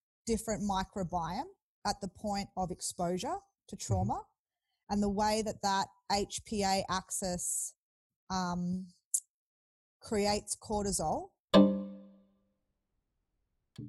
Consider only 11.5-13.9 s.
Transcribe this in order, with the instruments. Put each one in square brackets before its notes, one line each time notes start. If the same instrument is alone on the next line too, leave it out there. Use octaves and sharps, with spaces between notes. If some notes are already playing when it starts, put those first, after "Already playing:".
[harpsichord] G3 D4 D#4 C5 D5